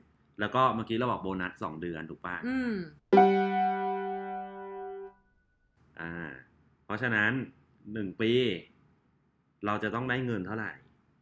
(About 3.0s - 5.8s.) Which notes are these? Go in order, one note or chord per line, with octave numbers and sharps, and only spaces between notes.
G3 F#5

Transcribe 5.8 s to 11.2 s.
อ่าเพราะฉะนั้นหนึ่งปีเราจะต้องได้เงินเท่าไหร่